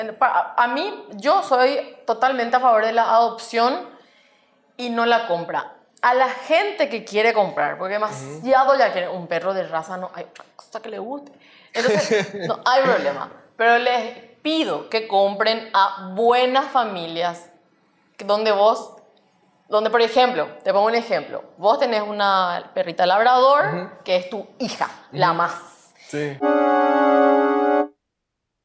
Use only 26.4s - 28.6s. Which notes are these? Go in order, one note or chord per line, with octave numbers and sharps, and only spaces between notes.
C#4 D4 G#4 F#5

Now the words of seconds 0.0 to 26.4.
A, a mí, yo soy totalmente a favor de la adopción y no la compra. A la gente que quiere comprar, porque demasiado ya quiere un perro de raza, no hay otra cosa que le guste. Entonces, no hay problema. Pero les pido que compren a buenas familias donde vos donde, por ejemplo, te pongo un ejemplo, vos tenés una perrita labrador que es tu hija, la más. Sí.